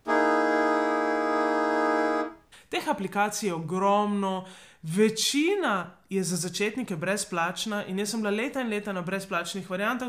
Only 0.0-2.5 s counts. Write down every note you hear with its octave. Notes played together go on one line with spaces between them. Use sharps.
A#3 D#4 E4 G#4